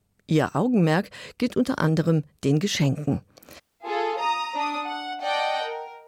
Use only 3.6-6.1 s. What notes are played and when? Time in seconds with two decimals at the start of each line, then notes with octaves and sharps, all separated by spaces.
3.85 F4 G#4 A4
4.19 A#5 D#6
4.55 D4 D#6
4.86 F#5
5.22 D5 D#5 F#5 G5 A5
5.63 A#4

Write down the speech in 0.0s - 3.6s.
Ihr Augenmerk gilt unter anderem den Geschenken.